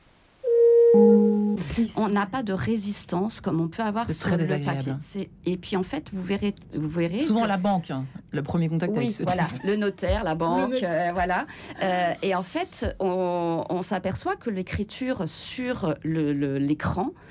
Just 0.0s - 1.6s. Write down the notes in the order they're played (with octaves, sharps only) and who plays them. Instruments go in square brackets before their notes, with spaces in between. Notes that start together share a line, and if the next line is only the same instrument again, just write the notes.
[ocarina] C5
A#4
[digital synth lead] G#3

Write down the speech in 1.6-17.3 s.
lisse. On n'a pas de résistance comme on peut avoir sur le papier. Et puis en fait, vous verrez, vous verrez souvent la banque, hein, le premier contact oui, avec ce voilà, le notaire, la banque, euh, voilà. Euh, et en fait, on, s'aperçoit que l'écriture sur l'écran